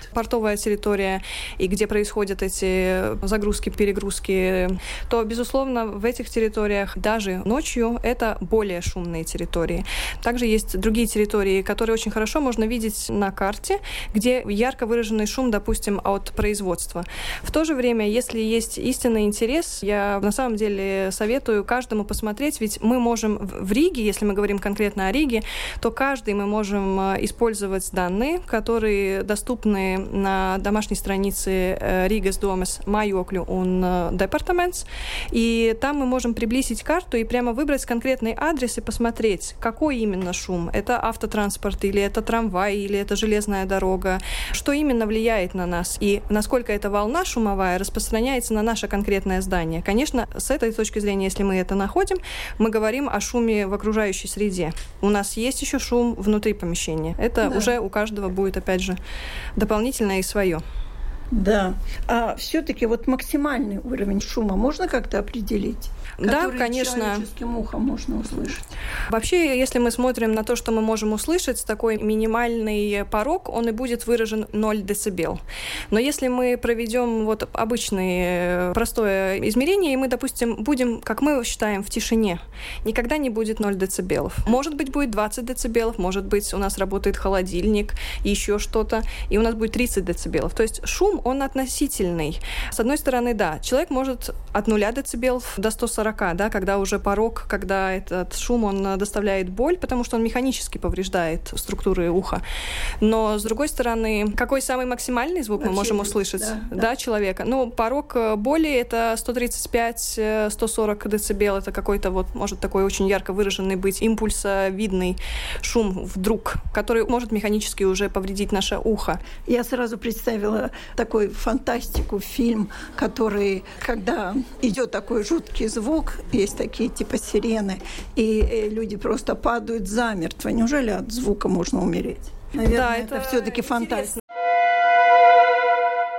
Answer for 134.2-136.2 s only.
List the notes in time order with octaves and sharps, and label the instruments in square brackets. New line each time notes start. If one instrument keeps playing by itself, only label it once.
[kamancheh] B4 F5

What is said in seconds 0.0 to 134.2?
портовая территория, и где происходят эти загрузки, перегрузки, то, безусловно, в этих территориях даже ночью это более шумные территории. Также есть другие территории, которые очень хорошо можно видеть на карте, где ярко выраженный шум, допустим, от производства. В то же время, если есть и истинный интерес. Я на самом деле советую каждому посмотреть, ведь мы можем в Риге, если мы говорим конкретно о Риге, то каждый мы можем э, использовать данные, которые доступны на домашней странице Риgas Domas Mājokļu un Департаментс. И там мы можем приблизить карту и прямо выбрать конкретный адрес и посмотреть, какой именно шум. Это автотранспорт или это трамвай или это железная дорога. Что именно влияет на нас и насколько эта волна шумовая распространяется на наше наше конкретное здание. Конечно, с этой точки зрения, если мы это находим, мы говорим о шуме в окружающей среде. У нас есть еще шум внутри помещения. Это да. уже у каждого будет, опять же, дополнительное и свое. Да. А все-таки вот максимальный уровень шума можно как-то определить? Да, конечно. Человеческим ухом можно услышать. Вообще, если мы смотрим на то, что мы можем услышать, такой минимальный порог, он и будет выражен 0 дБ. Но если мы проведем вот обычное простое измерение, и мы, допустим, будем, как мы считаем, в тишине, никогда не будет 0 дБ. Может быть, будет 20 дБ, может быть, у нас работает холодильник, еще что-то, и у нас будет 30 дБ. То есть шум он относительный. С одной стороны, да, человек может от 0 дБ до 140, да, когда уже порог, когда этот шум, он доставляет боль, потому что он механически повреждает структуры уха. Но, с другой стороны, какой самый максимальный звук Вообще, мы можем услышать, да, да. да, человека? Ну, порог э, боли– это 135-140 дБ, это какой-то вот, может, такой очень ярко выраженный быть импульсовидный шум вдруг, который может механически уже повредить наше ухо. Я сразу представила такой фантастику, фильм, который, когда идет такой жуткий звук, есть такие типа сирены, и э, люди просто падают замертво. Неужели от звука можно умереть? Наверное, да, это, это все-таки фантастика.